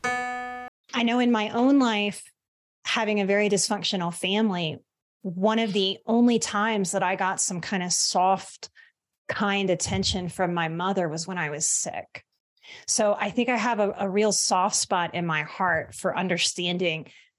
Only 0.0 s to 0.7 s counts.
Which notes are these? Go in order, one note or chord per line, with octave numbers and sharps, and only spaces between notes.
B3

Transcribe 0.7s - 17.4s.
I know in my own life, having a very dysfunctional family, one of the only times that I got some kind of soft, kind attention from my mother was when I was sick. So I think I have a, a real soft spot in my heart for understanding